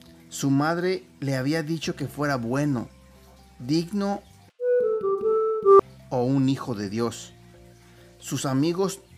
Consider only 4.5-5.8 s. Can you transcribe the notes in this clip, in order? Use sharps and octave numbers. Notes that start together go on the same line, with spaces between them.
B4
A4
G4
G4
A4
G4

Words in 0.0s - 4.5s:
Su madre le había dicho que fuera bueno, digno